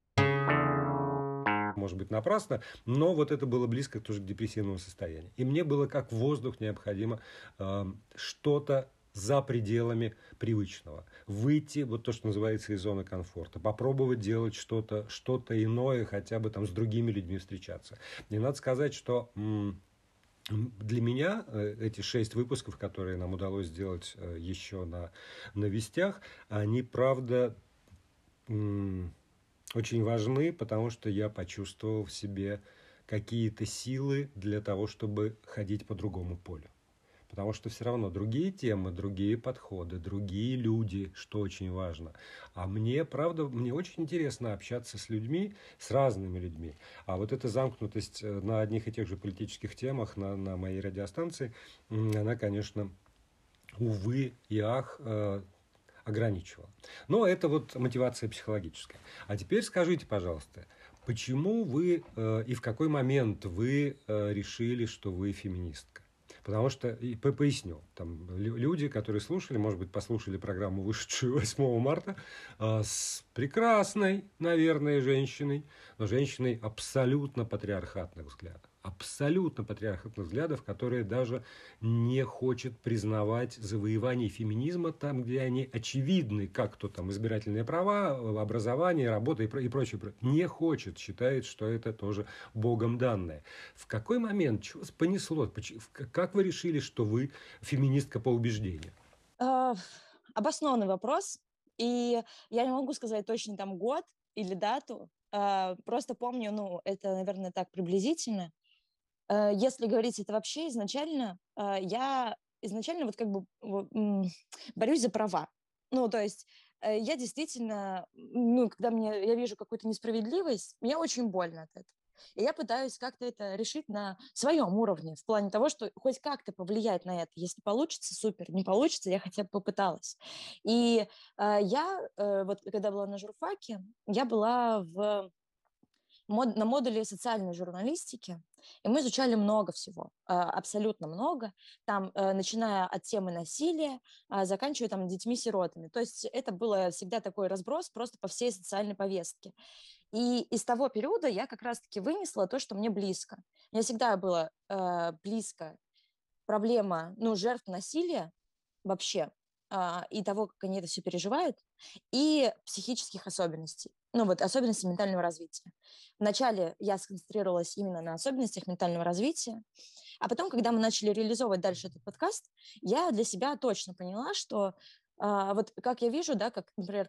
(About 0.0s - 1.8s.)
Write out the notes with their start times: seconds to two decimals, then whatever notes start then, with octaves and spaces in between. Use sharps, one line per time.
0.18 C#3
0.48 E2 D3
1.46 G#2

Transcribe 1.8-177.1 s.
может быть, напрасно, но вот это было близко тоже к депрессивному состоянию. И мне было как воздух необходимо э, что-то за пределами привычного. Выйти, вот то, что называется, из зоны комфорта. Попробовать делать что-то что иное, хотя бы там с другими людьми встречаться. И надо сказать, что для меня э, эти шесть выпусков, которые нам удалось сделать э, еще на новостях, они, правда, очень важны, потому что я почувствовал в себе какие-то силы для того, чтобы ходить по другому полю потому что все равно другие темы, другие подходы, другие люди, что очень важно. А мне, правда, мне очень интересно общаться с людьми, с разными людьми. А вот эта замкнутость э, на одних и тех же политических темах на, на моей радиостанции, она, конечно, увы и ах, э, ограничивала. Но это вот мотивация психологическая. А теперь скажите, пожалуйста, почему вы э, и в какой момент вы решили, что вы феминистка? Потому что, и поясню, там люди, которые слушали, может быть, послушали программу, вышедшую 8 марта, а, с прекрасной, наверное, женщиной, но женщиной абсолютно патриархатных взглядов абсолютно патриархатных взглядов, которые даже не хочет признавать завоевание феминизма там, где они очевидны, как то там избирательные права, образование, работа и, и прочее. Не хочет, считает, что это тоже богом данное. В какой момент, чего понесло? Как вы решили, что вы феминистка по убеждению? А, обоснованный вопрос. И я не могу сказать точно там год или дату, Uh, просто помню, ну, это, наверное, так приблизительно. Э, если говорить это вообще изначально, э, я изначально вот как бы борюсь за права. Ну, то есть э, я действительно, ну, когда мне, я вижу какую-то несправедливость, мне очень больно от этого. И я пытаюсь как-то это решить на своем уровне, в плане того, что хоть как-то повлиять на это. Если получится, супер. Не получится, я хотя бы попыталась. И э, я, э, вот когда была на журфаке, я была в мод, на модуле социальной журналистики, и мы изучали много всего, а, абсолютно много, там, э, начиная от темы насилия, а, заканчивая там детьми-сиротами. То есть это было всегда такой разброс просто по всей социальной повестке. И из того периода я как раз-таки вынесла то, что мне близко. Мне всегда было э, близко проблема ну, жертв насилия вообще, а, и того, как они это все переживают, и психических особенностей ну вот особенности ментального развития. Вначале я сконцентрировалась именно на особенностях ментального развития, а потом, когда мы начали реализовывать дальше этот подкаст, я для себя точно поняла, что а, вот как я вижу, да, как, например,